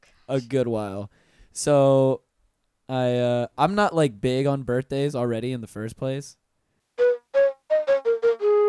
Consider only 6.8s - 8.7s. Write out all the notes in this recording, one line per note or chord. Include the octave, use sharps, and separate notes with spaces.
B4
C#5
D#5
C#5
A#4
A#4
G#4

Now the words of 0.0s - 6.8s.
A good while. So I uh I'm not like big on birthdays already in the first place.